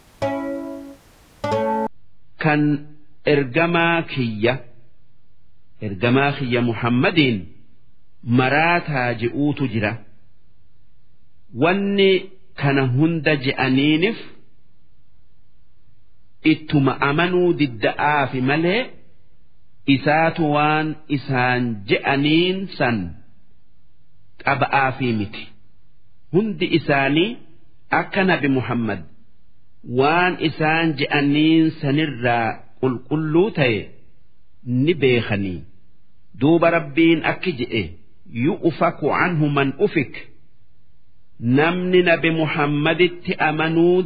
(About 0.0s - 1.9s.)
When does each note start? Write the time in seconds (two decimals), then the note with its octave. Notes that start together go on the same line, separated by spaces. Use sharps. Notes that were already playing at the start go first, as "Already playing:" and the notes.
0.22 C#4 E4
1.44 D4
1.51 A3 C#4